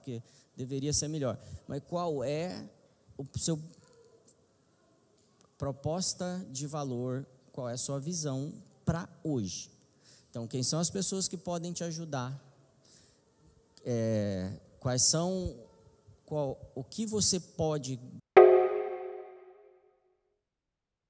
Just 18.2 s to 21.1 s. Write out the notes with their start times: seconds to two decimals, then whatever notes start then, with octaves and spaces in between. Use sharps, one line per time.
18.37 F#4 G#4 C5 D#5 E5 F#5